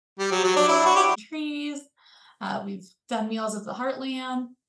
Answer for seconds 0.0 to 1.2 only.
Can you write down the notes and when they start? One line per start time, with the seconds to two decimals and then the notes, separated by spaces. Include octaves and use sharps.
0.19 G3
0.32 F#3
0.44 F#3
0.56 D4
0.68 E4
0.86 F#4
0.96 G4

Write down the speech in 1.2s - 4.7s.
trees. Uh, we've done meals at the heartland